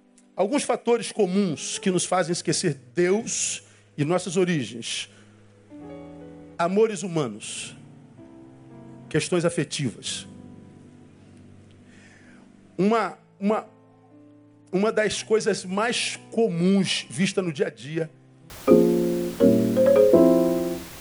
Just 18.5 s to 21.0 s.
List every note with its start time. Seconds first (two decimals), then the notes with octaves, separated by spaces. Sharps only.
18.67 F3 A#3 C#4 G#4 C5
19.40 A#2 G3 C#4 E4 A#4 C#5
19.77 C5
19.86 C#5
19.96 G#4 C5
20.13 F3 C4 E4